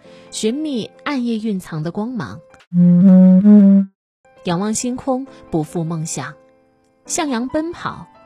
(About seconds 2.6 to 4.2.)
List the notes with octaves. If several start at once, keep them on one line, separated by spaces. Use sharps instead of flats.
F3
G3
F#3
G#3
G3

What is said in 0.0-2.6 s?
寻觅暗夜蕴藏的光芒，